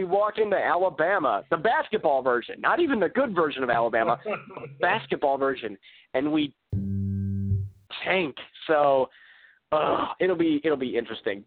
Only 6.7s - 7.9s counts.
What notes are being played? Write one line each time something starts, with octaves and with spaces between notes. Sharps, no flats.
G2